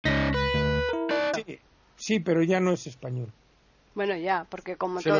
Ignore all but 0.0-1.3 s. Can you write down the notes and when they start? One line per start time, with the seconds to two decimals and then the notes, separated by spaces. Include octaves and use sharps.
0.05 C#2 C#4 D#4 A#6 B6
0.34 B4
0.54 D2
0.89 E4 A#4
1.11 D#4 D5